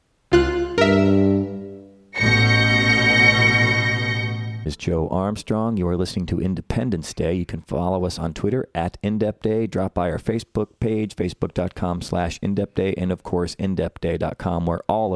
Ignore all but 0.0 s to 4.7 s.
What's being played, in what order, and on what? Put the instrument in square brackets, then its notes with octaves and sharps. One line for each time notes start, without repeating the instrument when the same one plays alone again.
[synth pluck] C#2 F4 F#6
[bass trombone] G2 [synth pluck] A#4 E5
[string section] A1 B2 G6 A#6 C#7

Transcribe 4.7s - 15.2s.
is Joe Armstrong. You are listening to Independence Day. You can follow us on Twitter at IndepDay. Drop by our Facebook page, facebook.com slash IndepDay, and of course, IndepDay.com, where all